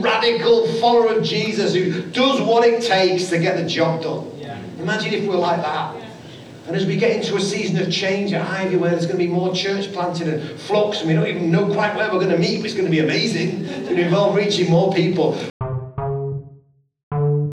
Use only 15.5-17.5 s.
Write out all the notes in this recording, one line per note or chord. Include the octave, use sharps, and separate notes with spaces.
C3
C#3
D3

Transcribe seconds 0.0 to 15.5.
radical follower of Jesus who does what it takes to get the job done. Yeah. Imagine if we're like that. And as we get into a season of change at Ivy, where there's going to be more church planted and flocks, and we don't even know quite where we're going to meet, but it's going to be amazing. It's going to involve reaching more people.